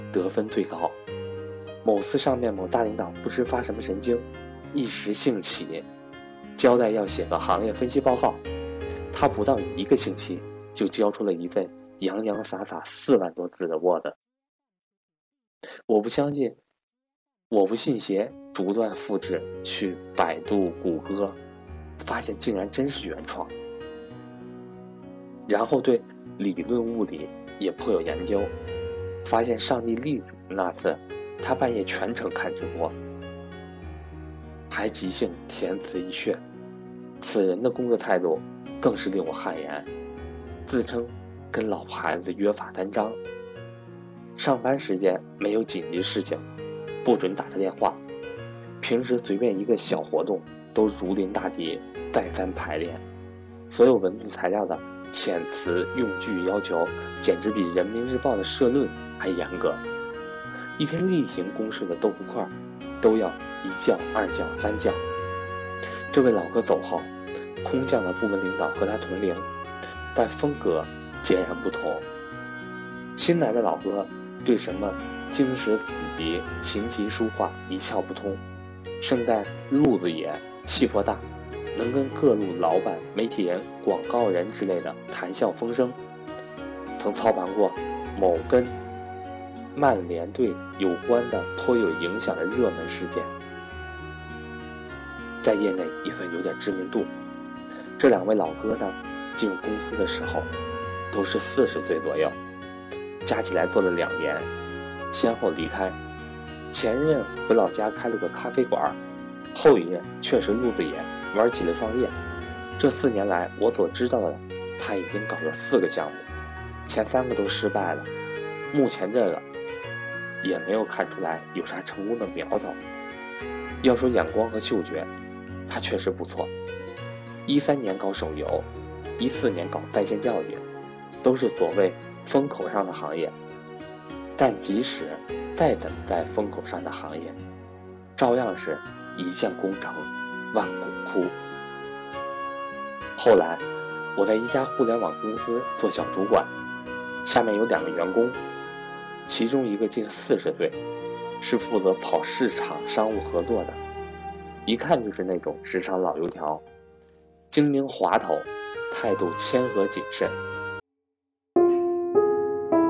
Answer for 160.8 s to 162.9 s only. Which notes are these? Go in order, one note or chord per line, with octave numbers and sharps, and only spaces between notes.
F4
G#4
E4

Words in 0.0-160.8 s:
得分最高。某次上面某大领导不知发什么神经，一时兴起，交代要写个行业分析报告，他不到一个星期就交出了一份。洋洋洒洒四万多字的 Word，我不相信，我不信邪，逐段复制去百度、谷歌，发现竟然真是原创。然后对理论物理也颇有研究，发现上帝粒子那次，他半夜全程看直播，还即兴填词一阙。此人的工作态度更是令我汗颜，自称。跟老婆孩子约法三章。上班时间没有紧急事情，不准打他电话。平时随便一个小活动都如临大敌，再三排练。所有文字材料的遣词用句要求，简直比人民日报的社论还严格。一篇例行公事的豆腐块，都要一叫、二叫、三叫。这位老哥走后，空降的部门领导和他同龄，但风格。截然不同。新来的老哥对什么经史子集、琴棋书画一窍不通，胜在路子野、气魄大，能跟各路老板、媒体人、广告人之类的谈笑风生。曾操盘过某跟曼联队有关的颇有影响的热门事件，在业内也算有点知名度。这两位老哥呢，进入公司的时候。都是四十岁左右，加起来做了两年，先后离开。前任回老家开了个咖啡馆，后一任确实路子野，玩起了创业。这四年来，我所知道的，他已经搞了四个项目，前三个都失败了。目前这个也没有看出来有啥成功的苗头。要说眼光和嗅觉，他确实不错。一三年搞手游，一四年搞在线教育。都是所谓风口上的行业，但即使再怎么在风口上的行业，照样是一将功成万骨枯。后来，我在一家互联网公司做小主管，下面有两个员工，其中一个近四十岁，是负责跑市场商务合作的，一看就是那种职场老油条，精明滑头，态度谦和谨慎。